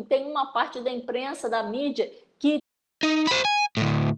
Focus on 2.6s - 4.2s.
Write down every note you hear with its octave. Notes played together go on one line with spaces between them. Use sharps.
D#4
C5 B5
G#5
D2 A2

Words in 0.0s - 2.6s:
tem uma parte da imprensa, da mídia que